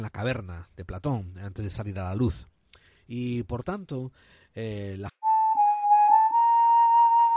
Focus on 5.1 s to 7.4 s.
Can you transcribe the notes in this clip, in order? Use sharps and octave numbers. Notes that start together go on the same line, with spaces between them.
A5
G#5
G#5
A5
A#5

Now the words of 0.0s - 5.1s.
la caverna de Platón antes de salir a la luz. Y por tanto, eh, la